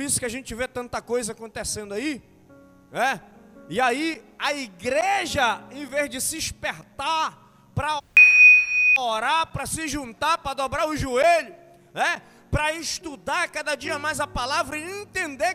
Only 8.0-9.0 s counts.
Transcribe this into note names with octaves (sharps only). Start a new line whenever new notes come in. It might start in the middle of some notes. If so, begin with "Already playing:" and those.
D#7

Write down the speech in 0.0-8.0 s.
isso que a gente vê tanta coisa acontecendo aí, é? E aí a igreja, em vez de se espertar para